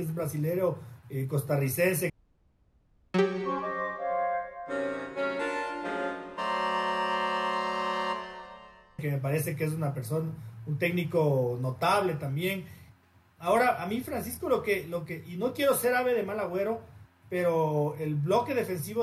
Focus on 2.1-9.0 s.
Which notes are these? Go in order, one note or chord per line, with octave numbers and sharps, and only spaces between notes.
F#3 G4
C#4 C5 C#6
C5 D#5 D6
C5 C#5 F5
F#2 C3 D#3 C#4
C3 F#3 A3 C#4
D4 F4 A#4
A2 F3 F#3 G#3 C#4 F5
F#3 A3 C5 D5 A#5 C6